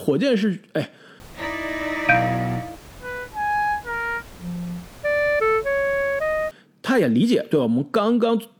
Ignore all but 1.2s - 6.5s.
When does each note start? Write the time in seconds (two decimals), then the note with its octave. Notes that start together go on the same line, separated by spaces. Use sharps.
1.38 D#4 E4 D5
2.09 B1 F5 G6 D7 D#7
3.02 B4
3.34 G#5
3.86 A#4
4.37 F3
5.04 D5
5.41 A4
5.64 C#5
6.21 D#5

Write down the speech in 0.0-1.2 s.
火箭是， 哎，